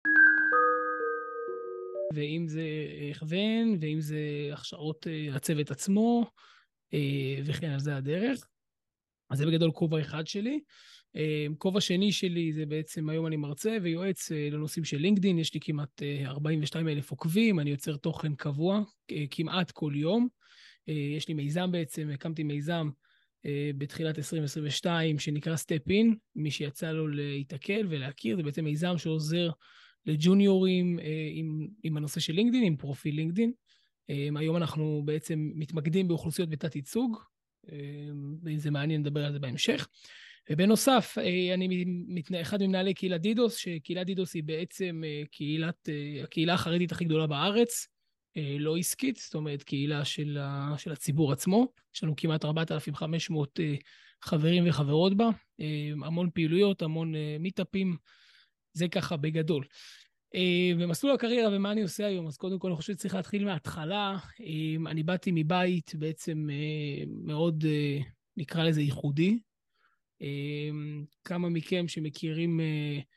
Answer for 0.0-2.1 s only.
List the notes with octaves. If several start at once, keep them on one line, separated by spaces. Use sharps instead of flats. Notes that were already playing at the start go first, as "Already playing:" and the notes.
D#4 G#6
G6
F#6
G6
B4 D#6
A#4
F#4
D5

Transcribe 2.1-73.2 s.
ואם זה הכוון, ואם זה הכשרות אה, הצוות עצמו, אה, וכן, על זה הדרך. אז זה בגדול כובע אחד שלי. כובע שני שלי זה בעצם, היום אני מרצה ויועץ לנושאים של לינקדין, יש לי כמעט 42 אלף עוקבים, אני יוצר תוכן קבוע כמעט כל יום. יש לי מיזם בעצם, הקמתי מיזם בתחילת 2022 שנקרא סטפ אין, מי שיצא לו להיתקל ולהכיר, זה בעצם מיזם שעוזר לג'וניורים עם, עם הנושא של לינקדין, עם פרופיל לינקדין. היום אנחנו בעצם מתמקדים באוכלוסיות בתת ייצוג, ואם זה מעניין נדבר על זה בהמשך. ובנוסף, אני אחד ממנהלי קהילת דידוס, שקהילת דידוס היא בעצם קהילת, הקהילה החרדית הכי גדולה בארץ, לא עסקית, זאת אומרת קהילה של, ה, של הציבור עצמו. יש לנו כמעט 4,500 חברים וחברות בה, המון פעילויות, המון מיטאפים, זה ככה בגדול. במסלול הקריירה ומה אני עושה היום, אז קודם כל אני חושב שצריך להתחיל מההתחלה. אני באתי מבית בעצם מאוד, נקרא לזה ייחודי. כמה מכם שמכירים